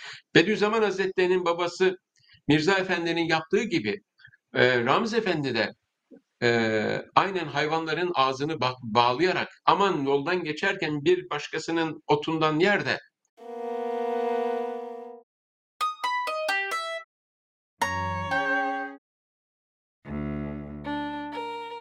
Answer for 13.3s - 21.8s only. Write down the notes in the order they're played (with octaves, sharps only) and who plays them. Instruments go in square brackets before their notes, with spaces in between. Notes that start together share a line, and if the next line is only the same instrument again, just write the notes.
[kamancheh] A#3 B3
[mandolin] D#6
B5
D#5
G4
E5
[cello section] F#2 E3 [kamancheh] C#5 [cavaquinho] A#5
[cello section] C#4 G#4 [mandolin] G5
[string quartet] D2
D4
A#4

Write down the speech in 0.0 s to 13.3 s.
Bediüzzaman Hazretleri'nin babası Mirza Efendi'nin yaptığı gibi e, Ramiz Efendi de e, aynen hayvanların ağzını ba- bağlayarak aman yoldan geçerken bir başkasının otundan yer de